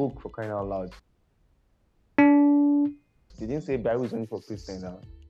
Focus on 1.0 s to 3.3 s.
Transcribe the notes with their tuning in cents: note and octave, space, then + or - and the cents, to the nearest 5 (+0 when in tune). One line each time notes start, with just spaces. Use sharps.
D4 -30